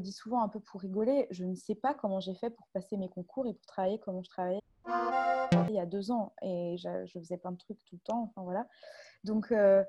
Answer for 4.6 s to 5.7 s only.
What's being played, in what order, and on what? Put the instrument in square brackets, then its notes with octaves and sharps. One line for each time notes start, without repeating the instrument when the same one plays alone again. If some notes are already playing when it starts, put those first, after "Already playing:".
[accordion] A#3 B3 F4
C4 F5
[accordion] C#3 E3 G3 [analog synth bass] F3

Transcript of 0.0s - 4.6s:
dis souvent un peu pour rigoler. Je ne sais pas comment j'ai fait pour passer mes concours et pour travailler comme je travaillais